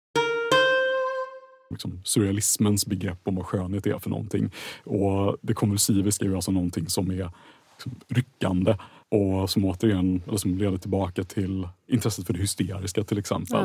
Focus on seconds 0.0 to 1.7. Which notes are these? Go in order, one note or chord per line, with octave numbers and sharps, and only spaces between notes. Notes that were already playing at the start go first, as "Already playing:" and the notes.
A#4
C5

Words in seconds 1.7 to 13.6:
liksom surrealismens begrepp om vad skönhet är för någonting. Och det konvulsiviska är ju alltså någonting som är liksom ryckande och som återigen eller som leder tillbaka till intresset för det hysteriska till exempel.